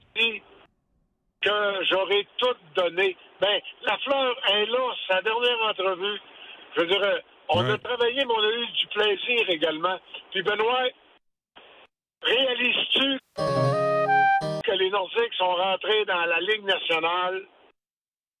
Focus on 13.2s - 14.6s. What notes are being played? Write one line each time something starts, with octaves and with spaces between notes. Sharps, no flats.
D#3 G3 C#5
C#3 F3
C3 D#3
C#3 F3
D#5
G5
D#3 G3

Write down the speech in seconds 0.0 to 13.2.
dit que j'aurais tout donné. Ben, la fleur est là, sa dernière entrevue. Je dirais, on Ouais. a travaillé, mais on a eu du plaisir également. Puis Benoît, réalises-tu